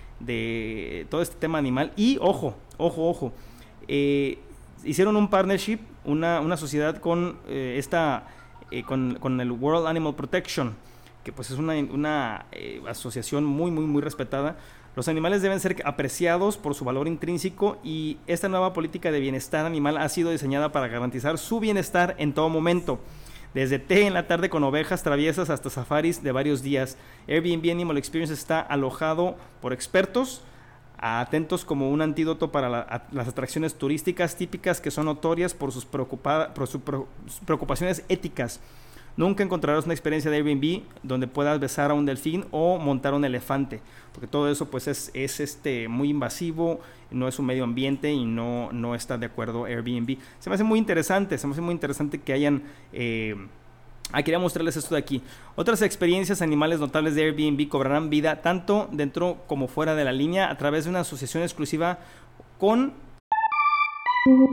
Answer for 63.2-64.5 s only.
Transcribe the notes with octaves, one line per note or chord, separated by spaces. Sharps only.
A5
D6
B5
C4